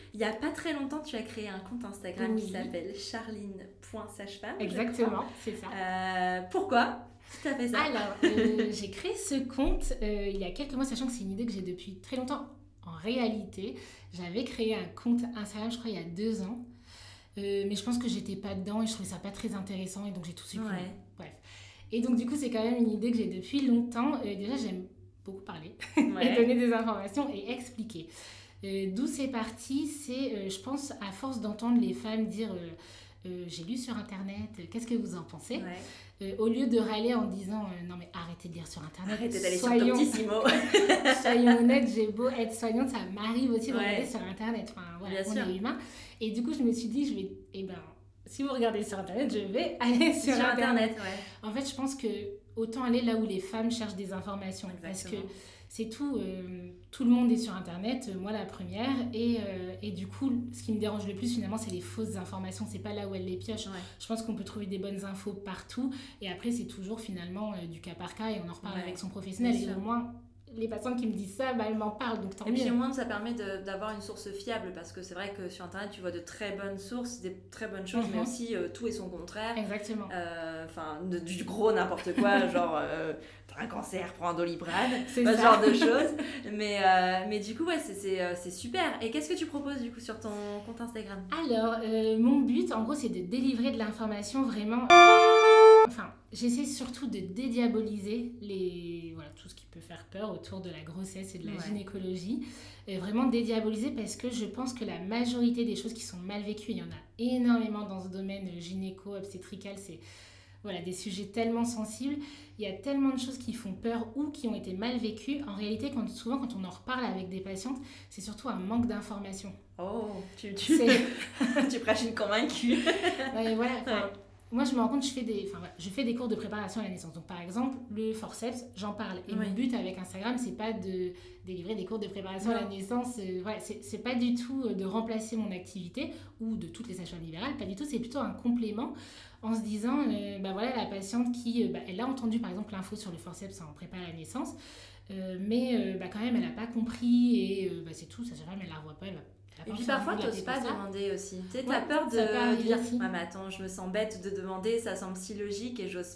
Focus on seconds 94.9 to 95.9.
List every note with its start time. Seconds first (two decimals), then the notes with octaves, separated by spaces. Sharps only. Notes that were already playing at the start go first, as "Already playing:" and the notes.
Already playing: F4 D6
95.08 A4
95.42 A4